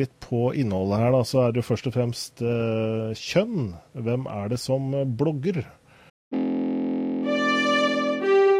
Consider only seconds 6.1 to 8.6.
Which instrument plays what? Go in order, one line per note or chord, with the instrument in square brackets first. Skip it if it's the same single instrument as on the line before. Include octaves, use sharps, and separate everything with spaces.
[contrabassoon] F1
[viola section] D5
G4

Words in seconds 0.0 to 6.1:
litt på innholdet her, da, så er det jo først og fremst uh, kjønn. Hvem er det som blogger?